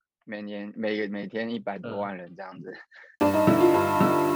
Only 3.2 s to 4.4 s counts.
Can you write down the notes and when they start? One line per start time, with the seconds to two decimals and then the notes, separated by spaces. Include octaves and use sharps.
3.21 G2 D4
3.34 D#4
3.47 D3 E4
3.60 F4
3.74 G2
4.00 D3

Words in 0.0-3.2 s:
每年每个每天一百多万人这样子。